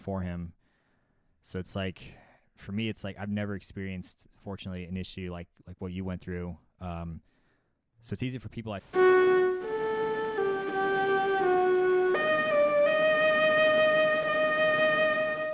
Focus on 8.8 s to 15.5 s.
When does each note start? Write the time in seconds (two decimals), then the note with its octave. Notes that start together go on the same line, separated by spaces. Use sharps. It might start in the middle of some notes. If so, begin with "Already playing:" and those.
8.96 F#4
9.66 A4
10.38 G4
10.73 G4
11.45 F#4
12.15 D#5
12.51 D5
12.86 D#5
14.28 D#5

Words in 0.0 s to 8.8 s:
for him. So it's like, for me, it's like I've never experienced, fortunately, an issue like like what you went through. Um, so it's easy for people, I